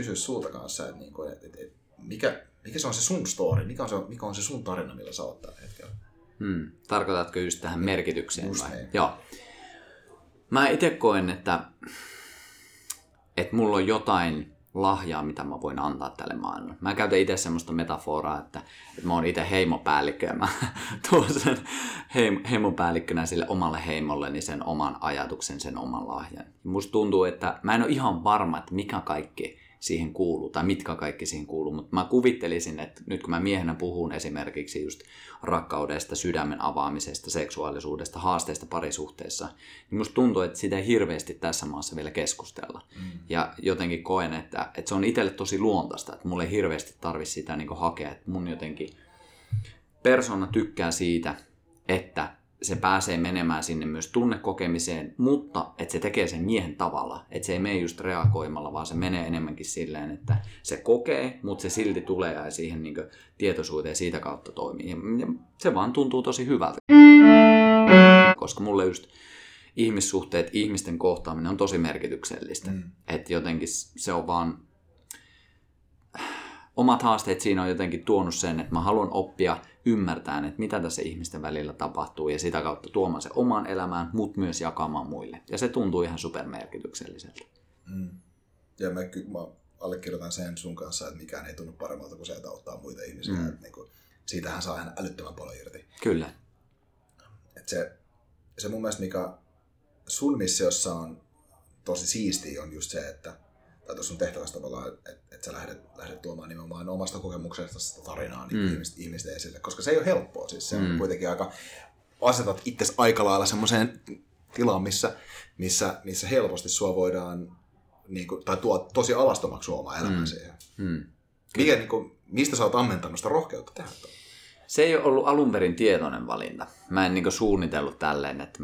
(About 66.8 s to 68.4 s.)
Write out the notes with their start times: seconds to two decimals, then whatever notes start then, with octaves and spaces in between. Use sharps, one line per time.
66.91 D4
67.24 A3
67.88 F#3